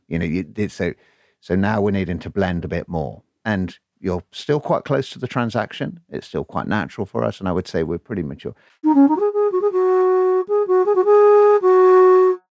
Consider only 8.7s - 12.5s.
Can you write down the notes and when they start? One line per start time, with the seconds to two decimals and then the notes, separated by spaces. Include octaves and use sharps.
8.84 D#4
8.94 C#4
9.08 D#4
9.16 F#4
9.20 G#4
9.33 G#4
9.52 F#4
9.61 G#4
9.72 F#4
10.48 G#4
10.67 F#4
10.86 G#4
10.95 F#4
11.05 G#4
11.62 F#4